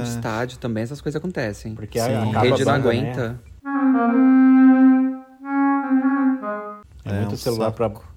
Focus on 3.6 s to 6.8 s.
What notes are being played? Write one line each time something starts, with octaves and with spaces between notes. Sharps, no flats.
C#4
C4
A#3
C4
C#4
C4
C4
C#4
C4
G#3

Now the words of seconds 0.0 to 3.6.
de estádio também, essas coisas acontecem. Porque Sim. a, rede não banda, aguenta. Né?